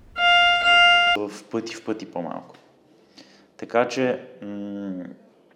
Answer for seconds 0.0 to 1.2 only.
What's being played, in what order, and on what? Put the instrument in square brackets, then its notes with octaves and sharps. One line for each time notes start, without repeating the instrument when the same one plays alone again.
[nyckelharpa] F5
F5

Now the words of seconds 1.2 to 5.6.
в пъти в пъти по-малко. Така че м-